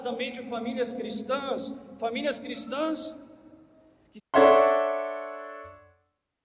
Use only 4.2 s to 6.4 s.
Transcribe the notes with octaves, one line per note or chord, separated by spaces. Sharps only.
D4 A4 C#5 E5 F#5 C6